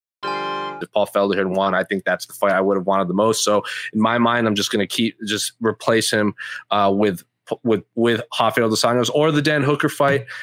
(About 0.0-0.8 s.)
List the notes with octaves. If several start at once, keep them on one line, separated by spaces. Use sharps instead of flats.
D3 F3 G3 G#5 C6 F6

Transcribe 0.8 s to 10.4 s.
If Paul Felder had won, I think that's the fight I would have wanted the most. So in my mind, I'm just going to keep just replace him uh, with with with Rafael dos Anjos or the Dan Hooker fight.